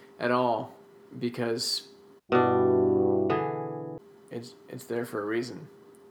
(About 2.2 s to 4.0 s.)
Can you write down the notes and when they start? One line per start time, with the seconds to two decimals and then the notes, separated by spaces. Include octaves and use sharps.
2.32 G2 B2 D4 E4 F#4
3.30 D3 E3 G#4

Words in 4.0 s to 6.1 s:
it's it's there for a reason.